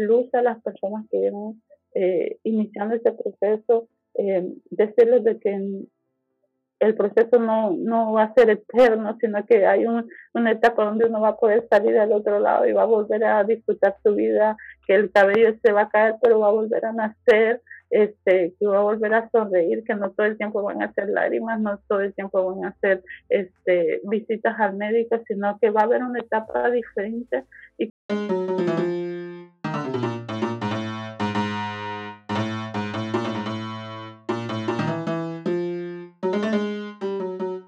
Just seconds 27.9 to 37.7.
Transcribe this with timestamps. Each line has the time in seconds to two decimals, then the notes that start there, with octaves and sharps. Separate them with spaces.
28.09 G#3
28.29 F#3
28.48 F#3
28.58 F3
28.67 E3
28.77 F3
29.64 D#3
29.74 D3
29.84 C3
29.94 B2
30.03 A#2
30.29 A2
30.42 A#2
30.61 G#2
30.71 A2
31.20 G#2
31.35 G#2
32.29 G#2
32.35 A2
32.74 G#2
32.94 A2
33.14 A#2
33.24 A2
33.35 G#2
33.46 A2
34.29 A#2
34.49 A2
34.68 A#2
34.79 D#3
34.87 E3
35.07 E3
35.46 F3
36.23 F#3
36.33 G#3
36.43 A3
36.53 G#3
37.01 G3
37.20 F#3
37.39 F#3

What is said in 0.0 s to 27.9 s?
luz a las personas que hemos eh, iniciando este proceso, eh, decirles de que el proceso no, no va a ser eterno, sino que hay un, una etapa donde uno va a poder salir al otro lado y va a volver a disfrutar su vida, que el cabello se va a caer, pero va a volver a nacer, este, que va a volver a sonreír, que no todo el tiempo van a hacer lágrimas, no todo el tiempo van a hacer este, visitas al médico, sino que va a haber una etapa diferente y